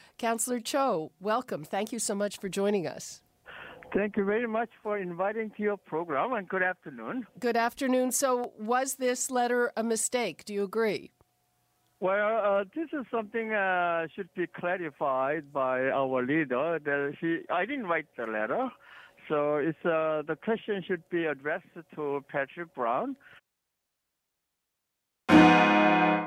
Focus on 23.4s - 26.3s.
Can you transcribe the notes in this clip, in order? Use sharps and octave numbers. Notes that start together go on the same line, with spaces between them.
G#2 F3 B3 D#4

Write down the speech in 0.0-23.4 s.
Councillor Cho, welcome. Thank you so much for joining us. Thank you very much for inviting to your program and good afternoon. Good afternoon. So, was this letter a mistake? Do you agree? Well, uh, this is something uh, should be clarified by our leader. That he, I didn't write the letter, so it's uh, the question should be addressed to Patrick Brown.